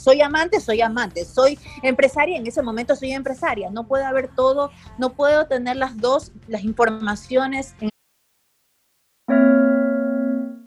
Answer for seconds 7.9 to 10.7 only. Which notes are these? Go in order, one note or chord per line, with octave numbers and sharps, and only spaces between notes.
A#3 C4 C#5 E5 F6